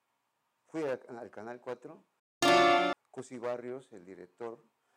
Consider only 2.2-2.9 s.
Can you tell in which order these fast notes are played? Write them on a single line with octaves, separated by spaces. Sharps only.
F4 D4 F#3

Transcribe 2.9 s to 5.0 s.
Cusi Barrios, el director